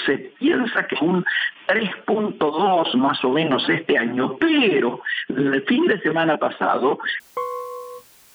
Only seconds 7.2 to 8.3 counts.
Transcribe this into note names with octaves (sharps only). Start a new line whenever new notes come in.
B4 C6 C#6